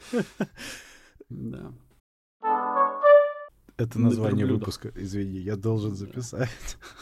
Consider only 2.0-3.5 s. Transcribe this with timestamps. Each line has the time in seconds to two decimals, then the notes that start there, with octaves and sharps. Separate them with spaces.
2.42 G#3 B3 D4 A4
2.71 C#5
3.02 D5